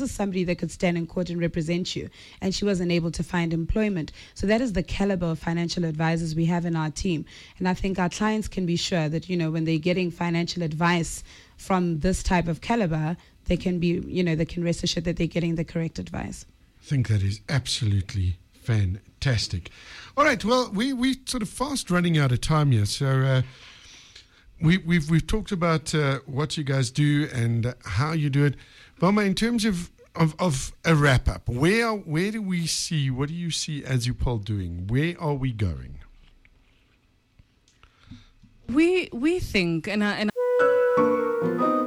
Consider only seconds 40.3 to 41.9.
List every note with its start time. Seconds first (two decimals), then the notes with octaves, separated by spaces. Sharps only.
40.36 B4
40.59 C#5 E6 F#6
40.97 A#3 D4 C#6
41.18 A#4
41.42 F3 B3 F4
41.59 B3 C4 D#4 D#6